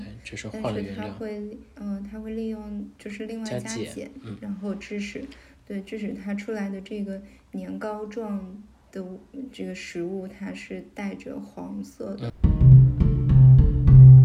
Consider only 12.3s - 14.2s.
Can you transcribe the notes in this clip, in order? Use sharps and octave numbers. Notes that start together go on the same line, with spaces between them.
D#3
C3
D3
D3
C3
D3
C3